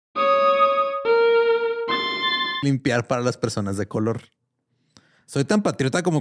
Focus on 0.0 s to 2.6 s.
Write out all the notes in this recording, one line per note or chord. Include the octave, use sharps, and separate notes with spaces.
C#5 D#6
A#4
C6 A6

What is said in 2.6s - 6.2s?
limpiar para las personas de color. Soy tan patriota como